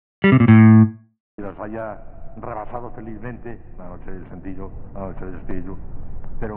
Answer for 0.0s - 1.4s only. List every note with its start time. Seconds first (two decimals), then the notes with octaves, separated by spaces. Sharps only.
0.24 G3
0.32 C3
0.40 A#2
0.48 A2